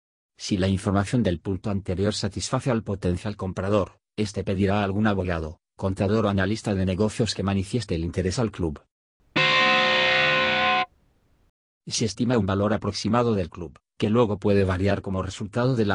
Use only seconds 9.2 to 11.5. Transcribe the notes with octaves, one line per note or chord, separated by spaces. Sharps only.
F#4 C5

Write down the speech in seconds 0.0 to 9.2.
Si la información del punto anterior satisface al potencial comprador, este pedirá a algún abogado, contador o analista de negocios que manifieste el interés al club.